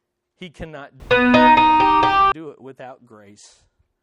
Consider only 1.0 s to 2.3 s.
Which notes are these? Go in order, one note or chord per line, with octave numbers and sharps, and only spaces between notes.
B3
D#4
D#4
G4
G4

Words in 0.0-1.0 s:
he cannot